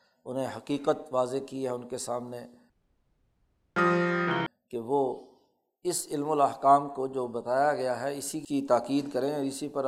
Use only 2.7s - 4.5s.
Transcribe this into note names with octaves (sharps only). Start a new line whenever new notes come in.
F3 G3 D#6 F6 A#6
C#2 E3 F6 G7